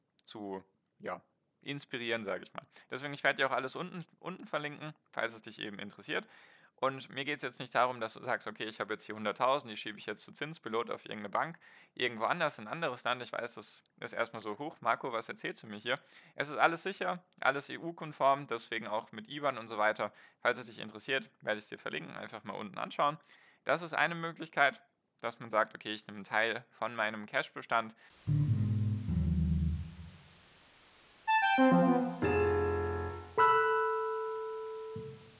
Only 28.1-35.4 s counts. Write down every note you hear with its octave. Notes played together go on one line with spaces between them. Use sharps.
A1 D3
G#2 B2
F#1 D#2 E3 F#3
A5
G5
C4
F3
B3
F1 F4 G#4 A6 E7
A4 B5 E6 F#6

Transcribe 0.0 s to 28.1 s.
zu ja, inspirieren, sage ich mal. Deswegen, ich werde dir auch alles unten, unten verlinken, falls es dich eben interessiert. Und mir geht es jetzt nicht darum, dass du sagst, okay, ich habe jetzt hier 100.000, die schiebe ich jetzt zu Zinspilot auf irgendeine Bank, irgendwo anders, in ein anderes Land. Ich weiß, das ist erstmal so hoch. Marco, was erzählst du mir hier? Es ist alles sicher, alles EU-konform, deswegen auch mit IBAN und so weiter. Falls es dich interessiert, werde ich es dir verlinken, einfach mal unten anschauen. Das ist eine Möglichkeit, dass man sagt, okay, ich nehme einen Teil von meinem Cash-Bestand